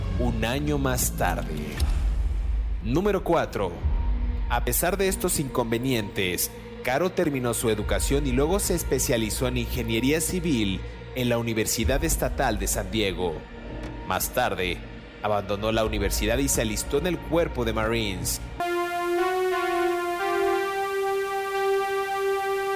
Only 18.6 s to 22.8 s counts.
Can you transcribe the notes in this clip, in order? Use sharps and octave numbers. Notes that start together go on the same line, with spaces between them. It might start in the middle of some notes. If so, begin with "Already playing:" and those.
Already playing: F4
F#4
F4
G4
G4
G4